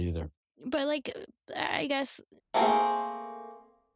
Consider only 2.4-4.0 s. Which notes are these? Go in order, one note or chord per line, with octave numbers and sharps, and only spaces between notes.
A3 A#3 C4 G#4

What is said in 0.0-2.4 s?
either but like i guess